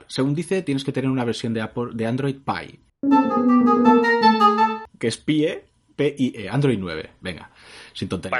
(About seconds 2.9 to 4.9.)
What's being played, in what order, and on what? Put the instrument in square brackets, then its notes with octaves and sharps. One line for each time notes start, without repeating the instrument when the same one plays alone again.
[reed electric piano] C#4
[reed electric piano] C4 [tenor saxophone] A4
[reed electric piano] A#3 [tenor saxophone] G#4
[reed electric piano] B3
[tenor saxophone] G4
[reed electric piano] A#3
[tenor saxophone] G#4
[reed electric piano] B3
[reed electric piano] A#3 [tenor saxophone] A4
[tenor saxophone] A#4
[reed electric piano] A3 [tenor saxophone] A4
[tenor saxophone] G#4
A4